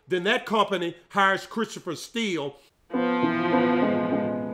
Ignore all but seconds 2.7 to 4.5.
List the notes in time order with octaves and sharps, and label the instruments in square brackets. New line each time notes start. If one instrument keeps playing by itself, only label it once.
[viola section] F3 [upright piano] B3
[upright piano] E3
B3
G#3
G#3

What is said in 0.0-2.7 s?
Then that company hires Christopher Steele.